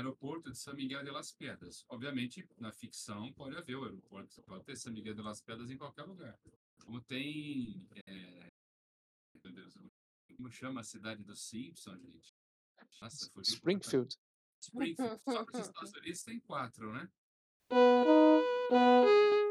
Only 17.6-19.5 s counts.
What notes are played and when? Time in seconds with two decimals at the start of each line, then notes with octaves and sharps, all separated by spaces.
17.72 B3 B4
18.05 D#4 B4
18.71 B3 B4
19.05 G#4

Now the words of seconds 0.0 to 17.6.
Aeroporto de San Miguel de las Pedras. Obviamente, na ficção pode haver o aeroporto, pode ter San Miguel de las Pedras em qualquer lugar. Como tem. é, Meu Deus, como chama a cidade dos Simpsons, gente? Nossa, Springfield. Springfield. Só nos Estados Unidos tem quatro, né?